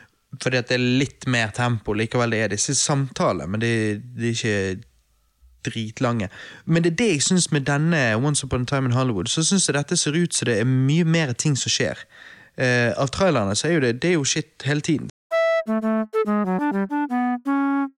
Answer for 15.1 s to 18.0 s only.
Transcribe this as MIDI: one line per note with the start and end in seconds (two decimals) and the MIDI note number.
15.31 15.59 76
15.67 15.78 57
15.82 16.01 57
16.13 16.21 69
16.26 16.46 56
16.46 16.60 54
16.60 16.70 62
16.73 16.83 55
16.90 17.04 62
17.10 17.34 59
17.46 17.83 61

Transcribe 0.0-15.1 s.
Fordi at det er litt mer tempo. Likevel det er disse samtalene, men det, de er ikke dritlange. Men det er det jeg syns med denne Once Upon a Time in Hollywood. Så syns jeg dette ser ut som det er mye mer ting som skjer. Eh, av trailerne så er jo det, det er jo shit hele tiden.